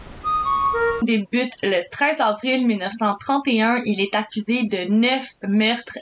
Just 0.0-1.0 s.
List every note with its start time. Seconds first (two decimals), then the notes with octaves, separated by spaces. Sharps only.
0.24 D#6
0.45 C#6
0.73 A#4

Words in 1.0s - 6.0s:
débute le 13 avril 1931. Il est accusé de neuf meurtres